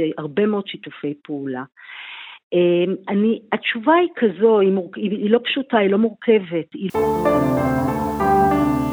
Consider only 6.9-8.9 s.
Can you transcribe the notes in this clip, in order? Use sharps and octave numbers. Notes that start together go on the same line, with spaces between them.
D2 A3 A4
F3
D4 D5
C3
D2 C4 C5
D2
A3 A4
D2
D2 G3 G4
D2
D4
C3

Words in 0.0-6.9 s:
הרבה מאוד שיתופי פעולה. אמ, אני, התשובה היא כזו, היא, מור, היא, היא לא פשוטה, היא לא מורכבת, היא